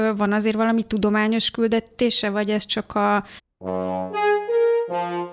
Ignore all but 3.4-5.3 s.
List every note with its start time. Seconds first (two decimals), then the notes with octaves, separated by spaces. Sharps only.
3.63 F#2
4.11 G#4
4.49 A#4
4.90 F3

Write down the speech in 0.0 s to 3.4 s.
van azért valami tudományos küldetése, vagy ez csak a